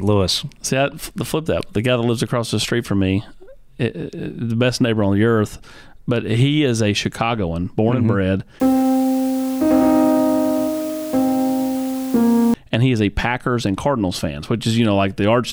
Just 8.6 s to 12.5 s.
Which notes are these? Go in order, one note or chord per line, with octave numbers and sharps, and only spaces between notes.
C4
D#4
C4
D#4
C4
A#3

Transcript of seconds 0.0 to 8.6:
Louis. See, I, the flip that the guy that lives across the street from me, it, it, the best neighbor on the earth but he is a Chicagoan, born Mm-hmm. and bred,